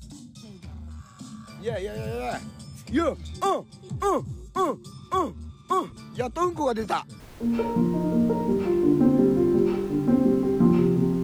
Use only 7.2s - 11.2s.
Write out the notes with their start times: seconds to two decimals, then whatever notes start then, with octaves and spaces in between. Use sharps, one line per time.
7.40 A#3
7.59 A#4
7.76 F3
7.94 D#4
8.12 A#3
8.30 A#4
8.48 G3
8.65 F4
8.83 D3
9.00 C4
9.18 G3
9.36 F4
9.54 G3
9.72 G4
9.90 D3
10.07 C4
10.25 G3
10.43 G4
10.60 F3
10.78 C3
10.96 C3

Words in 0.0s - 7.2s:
いやいやいやいや。いやうんうんうんうんうん。やっとうんこが出た。